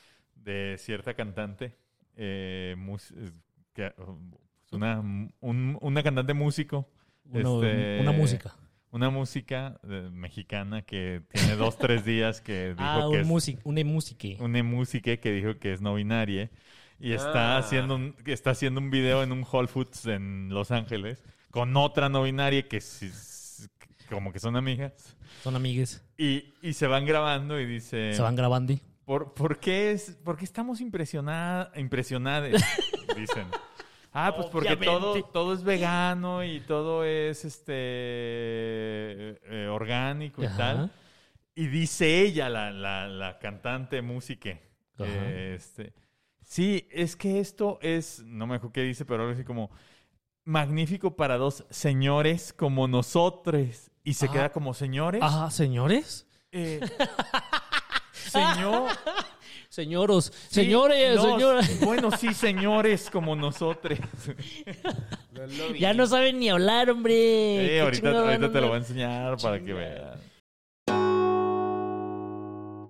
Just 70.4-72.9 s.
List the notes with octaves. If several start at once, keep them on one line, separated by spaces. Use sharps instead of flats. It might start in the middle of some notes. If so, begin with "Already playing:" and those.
G#2 F#4